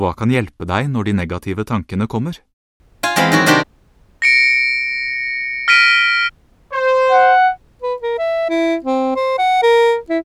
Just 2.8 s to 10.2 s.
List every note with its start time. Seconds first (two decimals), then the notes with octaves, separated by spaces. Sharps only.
3.03 F4 F5 G#5
3.16 E2 G#3 C4 F5 B5
3.32 D#3 F#3 F#4
3.46 C3 D#3 D4 F#4 G4 C6
4.22 A#6 C#7 D7
5.68 F6 A#6 B6 D7 D#7
6.73 C5
7.12 F#5
7.82 B4
8.02 A#4
8.18 E5
8.49 E4
8.84 C4
9.16 C5
9.38 F#5
9.62 A#4
10.09 E4